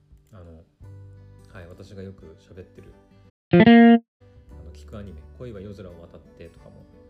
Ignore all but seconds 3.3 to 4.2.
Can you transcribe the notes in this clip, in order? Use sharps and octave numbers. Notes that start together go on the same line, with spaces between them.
F3
A3
A#3